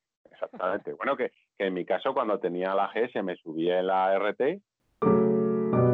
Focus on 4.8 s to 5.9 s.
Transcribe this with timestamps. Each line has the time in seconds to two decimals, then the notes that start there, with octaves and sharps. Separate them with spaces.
5.02 C#3 F#3 A3 D6
5.73 B2 G3 B3 D6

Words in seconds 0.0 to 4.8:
Exactamente. bueno, que, que, en mi caso, cuando tenía la GS, me subí en la RT